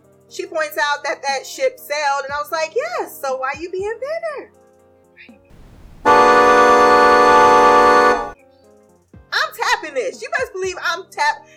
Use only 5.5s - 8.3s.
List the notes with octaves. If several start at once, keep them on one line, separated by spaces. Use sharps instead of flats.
A#3 D4 F#4 G#4 B4 A5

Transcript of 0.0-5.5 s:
She points out that that ship sailed, and I was like, yes, so why you being bitter?